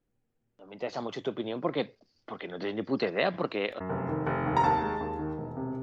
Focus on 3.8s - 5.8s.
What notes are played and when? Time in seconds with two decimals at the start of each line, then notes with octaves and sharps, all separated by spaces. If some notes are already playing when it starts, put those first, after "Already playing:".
Already playing: F#2
3.89 F1
4.09 D#3
4.27 F1
4.46 D#2
4.57 A#5
4.63 D#2 A5
4.82 G#3
5.01 D#2
5.19 D#3
5.38 E1
5.57 C3